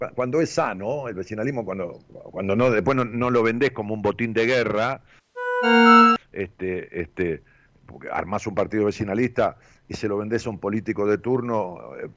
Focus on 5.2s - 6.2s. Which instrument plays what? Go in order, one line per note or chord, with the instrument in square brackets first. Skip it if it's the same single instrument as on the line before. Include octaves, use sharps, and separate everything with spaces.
[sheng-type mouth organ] B4
A#3 F#5 F6
[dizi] E6